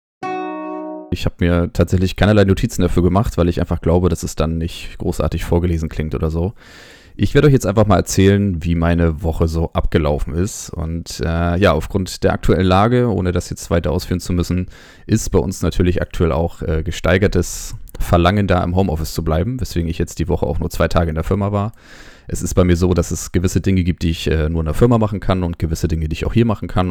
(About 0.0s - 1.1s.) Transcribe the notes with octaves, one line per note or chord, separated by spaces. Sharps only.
F#3 D#4 F#4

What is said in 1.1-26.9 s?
Ich habe mir tatsächlich keinerlei Notizen dafür gemacht, weil ich einfach glaube, dass es dann nicht großartig vorgelesen klingt oder so. Ich werde euch jetzt einfach mal erzählen, wie meine Woche so abgelaufen ist. Und äh, ja, aufgrund der aktuellen Lage, ohne das jetzt weiter ausführen zu müssen, ist bei uns natürlich aktuell auch äh, gesteigertes Verlangen, da im Homeoffice zu bleiben, weswegen ich jetzt die Woche auch nur zwei Tage in der Firma war. Es ist bei mir so, dass es gewisse Dinge gibt, die ich äh, nur in der Firma machen kann und gewisse Dinge, die ich auch hier machen kann.